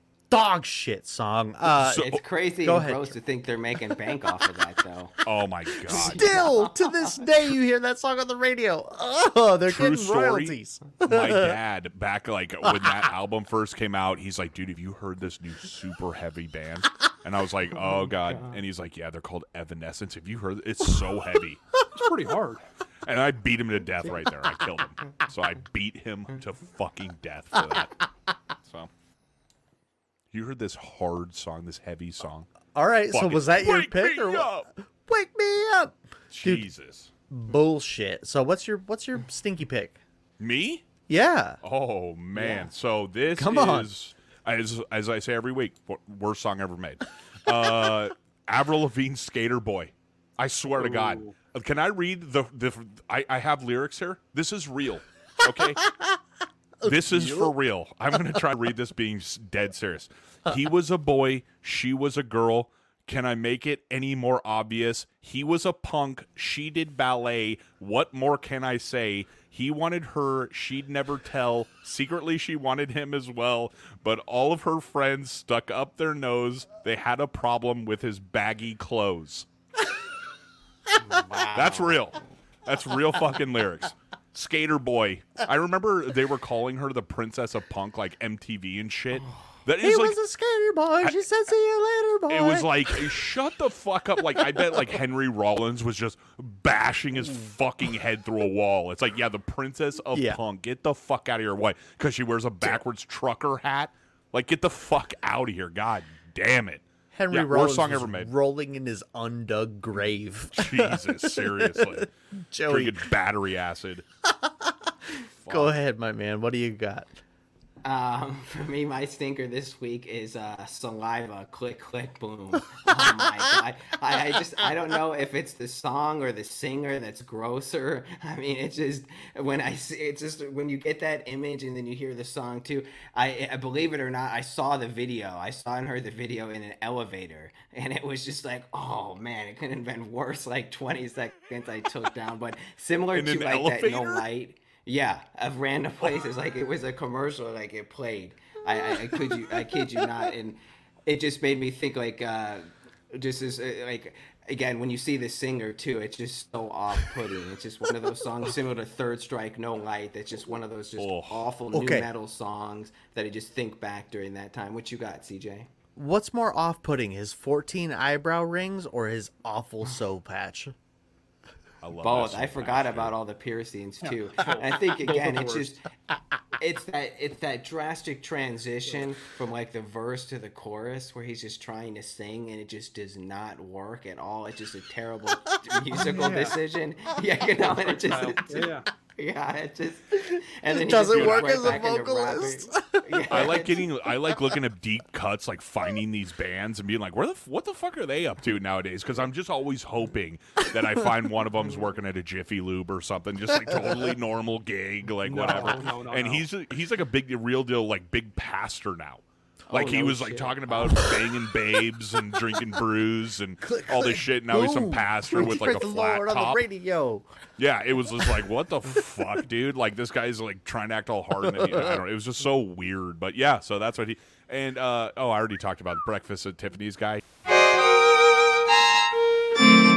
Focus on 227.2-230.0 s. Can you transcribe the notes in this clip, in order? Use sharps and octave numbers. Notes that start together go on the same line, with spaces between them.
F#4 G#4 C5 D5 D#5
A#4 G5 D#6
G#5 A#5 C6 E6
A#4
D#3 F#3 A3 C4 D6 A6